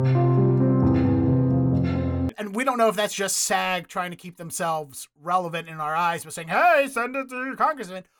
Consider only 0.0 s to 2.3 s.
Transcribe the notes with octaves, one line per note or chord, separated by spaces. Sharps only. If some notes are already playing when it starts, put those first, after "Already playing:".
Already playing: C3
F4
G3
C4
E2
E2
C3
F3
F2
C4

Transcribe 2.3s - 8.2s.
Uh, and we don't know if that's just SAG trying to keep themselves relevant in our eyes by saying, hey, send it to your congressman,